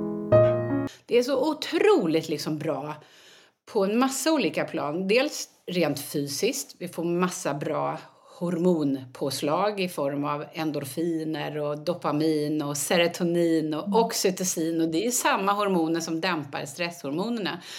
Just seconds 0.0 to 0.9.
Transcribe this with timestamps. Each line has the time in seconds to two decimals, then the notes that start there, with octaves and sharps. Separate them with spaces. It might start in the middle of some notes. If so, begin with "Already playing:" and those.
Already playing: E3 G#3
0.32 A#2 D#5
0.70 C#4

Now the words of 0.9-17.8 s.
det är så otroligt liksom bra på en massa olika plan. Dels rent fysiskt, vi får massa bra hormonpåslag i form av endorfiner och dopamin och serotonin och oxytocin och det är samma hormoner som dämpar stresshormonerna.